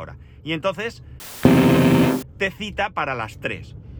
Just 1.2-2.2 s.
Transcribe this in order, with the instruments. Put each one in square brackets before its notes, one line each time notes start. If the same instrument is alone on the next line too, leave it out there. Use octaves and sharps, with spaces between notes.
[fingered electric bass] F#1 E2 C3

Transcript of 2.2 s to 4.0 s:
te cita para las tres.